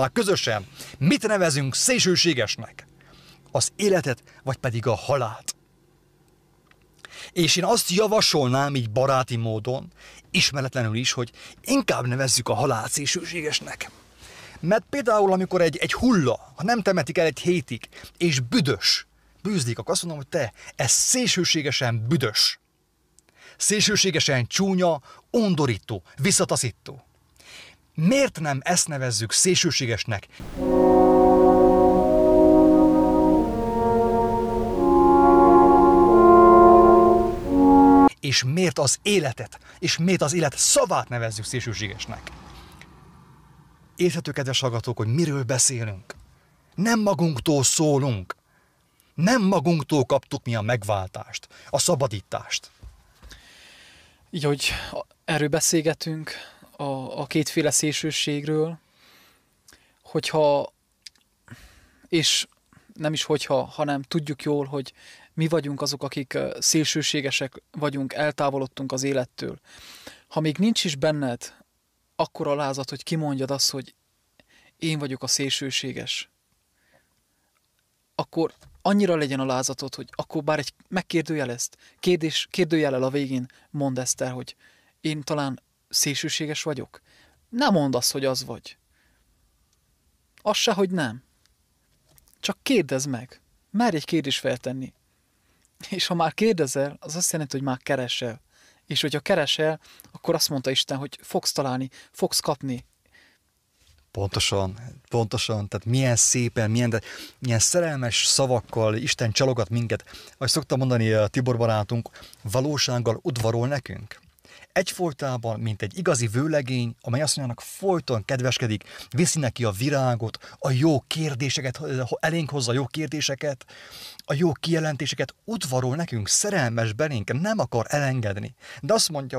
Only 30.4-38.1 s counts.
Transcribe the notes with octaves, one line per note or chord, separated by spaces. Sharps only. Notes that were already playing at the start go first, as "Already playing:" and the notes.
F#3 C4 D#4 F#4
F#3 C4 D#4 F#4
A2 F#3 A#3
F#3 A#3 C#4 F4
A2 F#3 A#3 F4
F#3 A#3 C#4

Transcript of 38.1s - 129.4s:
és miért az életet, és miért az élet szavát nevezzük szélsőségesnek? Érthető, kedves hallgatók, hogy miről beszélünk. Nem magunktól szólunk. Nem magunktól kaptuk mi a megváltást, a szabadítást. Így, hogy erről beszélgetünk, a, a kétféle szélsőségről, hogyha és nem is hogyha, hanem tudjuk jól, hogy mi vagyunk azok, akik szélsőségesek vagyunk, eltávolodtunk az élettől. Ha még nincs is benned akkor alázat, hogy kimondjad azt, hogy én vagyok a szélsőséges, akkor annyira legyen a lázatod, hogy akkor bár egy megkérdőjelezt, kérdés, kérdőjelel a végén mondd ezt el, hogy én talán szélsőséges vagyok. Nem mondd azt, hogy az vagy. Az se, hogy nem. Csak kérdezz meg. Merj egy kérdést feltenni. És ha már kérdezel, az azt jelenti, hogy már keresel. És hogyha keresel, akkor azt mondta Isten, hogy fogsz találni, fogsz kapni. Pontosan, pontosan, tehát milyen szépen, milyen, de, milyen szerelmes szavakkal Isten csalogat minket. Ahogy szoktam mondani a Tibor barátunk, valósággal udvarol nekünk egyfolytában, mint egy igazi vőlegény, amely mondjának folyton kedveskedik, viszi neki a virágot, a jó kérdéseket, elénk hozza a jó kérdéseket, a jó kijelentéseket, udvarol nekünk, szerelmes belénk, nem akar elengedni. De azt mondja,